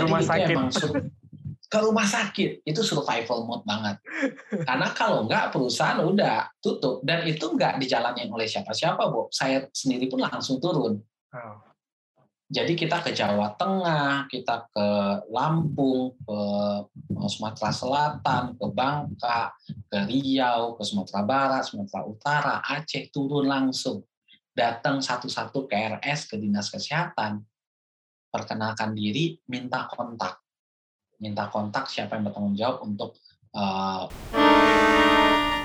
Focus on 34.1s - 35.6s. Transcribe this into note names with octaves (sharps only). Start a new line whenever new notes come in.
G#3 A3 D4 D#4 A#4
D4 A#5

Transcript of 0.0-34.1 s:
Jadi rumah sakit. emang ke rumah sakit itu survival mode banget karena kalau nggak perusahaan udah tutup dan itu nggak dijalanin oleh siapa-siapa bu saya sendiri pun langsung turun Wow. jadi kita ke Jawa Tengah, kita ke Lampung, ke eh, Sumatera Selatan, ke Bangka, ke Riau, ke Sumatera Barat, Sumatera Utara, Aceh, turun langsung. Datang satu-satu ke RS, ke Dinas Kesehatan, perkenalkan diri, minta kontak. Minta kontak siapa yang bertanggung jawab untuk eh,